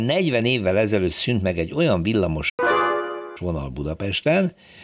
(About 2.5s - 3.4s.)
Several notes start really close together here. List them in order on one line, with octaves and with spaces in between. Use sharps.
B4 F4 D5 G#4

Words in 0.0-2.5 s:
40 évvel ezelőtt szűnt meg egy olyan villamos